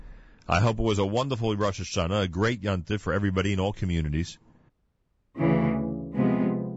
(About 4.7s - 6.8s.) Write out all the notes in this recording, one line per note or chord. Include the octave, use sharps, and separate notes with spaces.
D2 C#3 E3
C3 F3 G#3 B3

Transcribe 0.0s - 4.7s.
I hope it was a wonderful Rosh Hashanah, a great Yontif for everybody in all communities